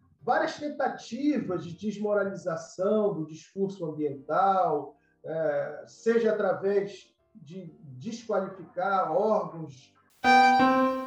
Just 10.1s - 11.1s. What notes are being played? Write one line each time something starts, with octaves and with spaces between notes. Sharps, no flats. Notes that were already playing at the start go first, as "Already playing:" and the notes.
B3 G5
C4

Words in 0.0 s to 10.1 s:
várias tentativas de desmoralização do discurso ambiental, é, seja através de desqualificar órgãos